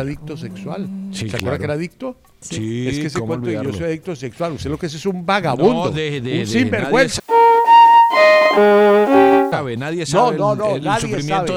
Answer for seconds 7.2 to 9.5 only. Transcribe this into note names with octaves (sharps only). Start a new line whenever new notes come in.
A#4
A#5
D#5 C6
G#3
C#4 G4